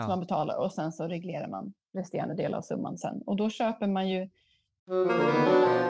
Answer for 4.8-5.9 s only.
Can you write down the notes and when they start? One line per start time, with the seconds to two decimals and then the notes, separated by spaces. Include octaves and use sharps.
4.90 F#3
5.04 F3 A#3
5.18 D3 A#3
5.28 D#3 B3
5.46 F#3 D4
5.65 B2 F3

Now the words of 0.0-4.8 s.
Så man betalar och sen så reglerar man resterande del av summan sen. Och då köper man ju,